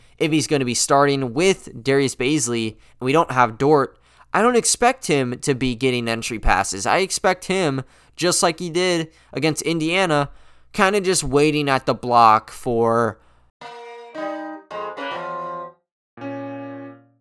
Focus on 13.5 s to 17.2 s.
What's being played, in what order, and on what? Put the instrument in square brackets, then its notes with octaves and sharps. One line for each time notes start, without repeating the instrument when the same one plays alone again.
[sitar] A#3
G3 D#4
F2 G#3
A#3 C#4 B4
E2 F3 F#3
[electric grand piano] A#2 C#4